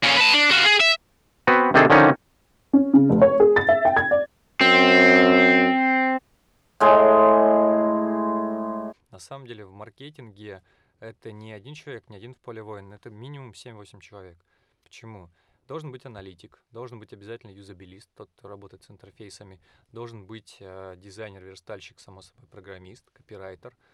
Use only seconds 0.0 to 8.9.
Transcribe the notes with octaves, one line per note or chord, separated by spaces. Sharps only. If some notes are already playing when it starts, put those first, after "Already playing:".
A#2 C#4
B4 A5
D4
F4 F#4
G#4
E5
B3 C4 F#4 B4
C3 D#3 C4 D4 G#4 A4
D3 D#3 F3 C#4 D#4
C#4
C#3
F1
C#5
G#4
A6
E5
G5
G#6
D5
F#2 C4
A2 G#3